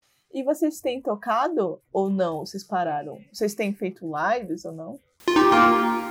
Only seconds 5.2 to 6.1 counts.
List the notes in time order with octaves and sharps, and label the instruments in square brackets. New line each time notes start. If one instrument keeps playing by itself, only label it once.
[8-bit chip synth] F4
[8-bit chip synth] D#4 [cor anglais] G4
[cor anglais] A#3 [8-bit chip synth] F4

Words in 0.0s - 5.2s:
E vocês têm tocado ou não? Vocês pararam? Vocês têm feito lives ou não?